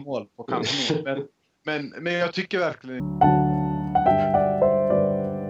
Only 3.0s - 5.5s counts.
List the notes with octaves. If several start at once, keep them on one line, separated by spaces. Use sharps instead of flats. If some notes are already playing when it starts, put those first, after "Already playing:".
Already playing: D2 D3 F#3
D2 D3 F#3 F#5 A5
F#5
G2 D3 G3 D4 E5 G5
D5 F#5
C5 E5
G2 D3 G3 D4 B4 D5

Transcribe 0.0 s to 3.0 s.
mål på. Men, men, men jag tycker verkligen